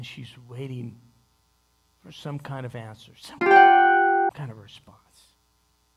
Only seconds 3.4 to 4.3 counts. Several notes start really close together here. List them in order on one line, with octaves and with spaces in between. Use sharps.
F4 G4 G5 F#5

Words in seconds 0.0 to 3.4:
she's waiting for some kind of answer, some